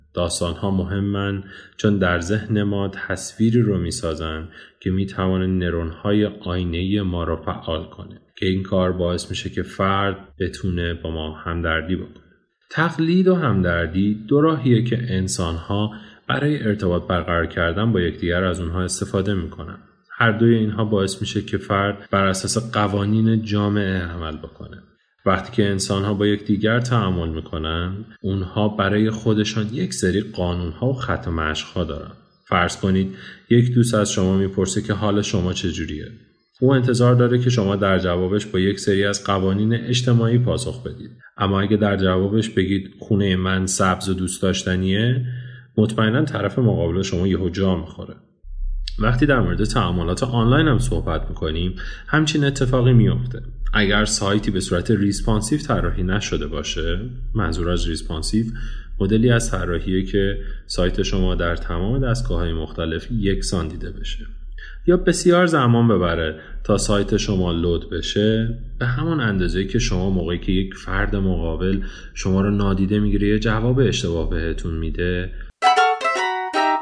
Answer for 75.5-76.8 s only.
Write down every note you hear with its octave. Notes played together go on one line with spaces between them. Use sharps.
E5 F#5 G#5 B5
A4 F#5 C#6 F6
C5 E5
F#4 A#5 B5
D#4 G4 E5 A#5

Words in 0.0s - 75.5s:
داستان ها مهمن چون در ذهن ما تصویری رو می‌سازن که می‌توانه نرون های آینه ما رو فعال کنه که این کار باعث میشه که فرد بتونه با ما همدردی بکنه. تقلید و همدردی دو راهیه که انسانها برای ارتباط برقرار کردن با یکدیگر از اونها استفاده می‌کنن. هر دوی اینها باعث میشه که فرد بر اساس قوانین جامعه عمل بکنه. وقتی که انسان ها با یکدیگر تعامل می‌کنن اونها برای خودشان یک سری قانون ها و خط و ها دارن. فرض کنید یک دوست از شما می‌پرسه که حال شما چجوریه؟ او انتظار داره که شما در جوابش با یک سری از قوانین اجتماعی پاسخ بدید. اما اگه در جوابش بگید خونه من سبز و دوست داشتنیه مطمئنا طرف مقابل شما یهو جا می‌خوره. وقتی در مورد تعاملات آنلاین هم صحبت می‌کنیم همچین اتفاقی میفته اگر سایتی به صورت responsive طراحی نشده باشه منظور از responsive مدلی از طراحیه که سایت شما در تمام دستگاه های مختلف یکسان دیده بشه. یا بسیار زمان ببره تا سایت شما load بشه؟ به همون اندازه که شما موقعی که یک فرد مقابل شما رو نادیده می‌گیره یه جواب اشتباه بهتون میده